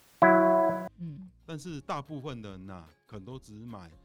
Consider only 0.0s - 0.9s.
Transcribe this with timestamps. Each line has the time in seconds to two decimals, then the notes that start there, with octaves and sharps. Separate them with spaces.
0.22 F#3 E4